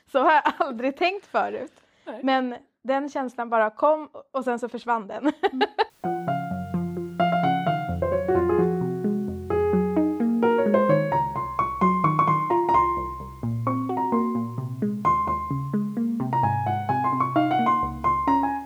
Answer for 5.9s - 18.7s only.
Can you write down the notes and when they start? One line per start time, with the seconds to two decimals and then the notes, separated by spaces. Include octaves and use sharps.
6.04 F3 F#5
6.27 C#3 F5
6.51 F#2
6.74 F3
6.97 F3
7.20 F3 F5
7.32 F5
7.43 C#3 F#5
7.67 D#3 F5
7.89 F2
8.02 C5
8.12 F#3 C#5
8.28 F#4
8.35 F2 F4
8.49 G#4
8.58 F3 F#4
8.81 C3
9.04 G#3
9.28 F2
9.50 F2 G#4
9.73 F#3
9.97 D#4
10.20 A#3
10.43 F#4 A#4
10.58 C#5
10.66 G#3
10.74 C5
10.89 D#3 C#5
11.12 C#2 A#5
11.36 C2 C6
11.59 C2 C#6
11.81 F#3 C6
12.04 D#3 C#6
12.19 C#6
12.28 D#3 C6
12.50 F4 A#5
12.69 A#5
12.74 C2 C6
12.97 C2
13.20 C2
13.43 A#2
13.67 C4 C#6
13.89 F#4
13.97 A#5
14.12 A#3 C6
14.35 A#2
14.58 C3
14.82 G#3
15.05 D#2 C6
15.27 D#2 C6
15.51 C#3
15.74 G#3
15.97 A#3
16.20 C3
16.33 A#5
16.43 G#2 G#5
16.66 G#2 F#5
16.89 C3 G#5
17.04 C6
17.13 C3
17.20 C#6
17.36 D#4 F5
17.51 F#5
17.59 A#3
17.66 C6
17.82 C#2
18.04 C#2 C6
18.27 C#4 A#5
18.43 G#5